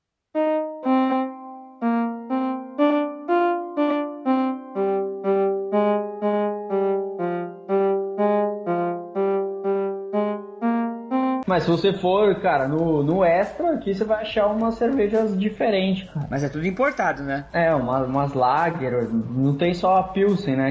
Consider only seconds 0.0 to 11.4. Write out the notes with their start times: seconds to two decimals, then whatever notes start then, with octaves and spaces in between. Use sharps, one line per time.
0.35 D#4
0.84 C4
1.82 A#3
2.30 C4
2.79 D4
3.29 F4
3.77 D4
4.26 C4
4.76 G3
5.24 G3
5.73 G#3
6.22 G#3
6.71 G3
7.20 F3
7.69 G3
8.18 G#3
8.67 F3
9.16 G3
9.65 G3
10.14 G#3
10.62 A#3
11.11 C4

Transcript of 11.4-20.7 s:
Mas se você for, cara, no, no extra aqui você vai achar umas cervejas diferentes, cara. Mas é tudo importado, né? É, umas, umas lager, não tem só a Pilsen, né?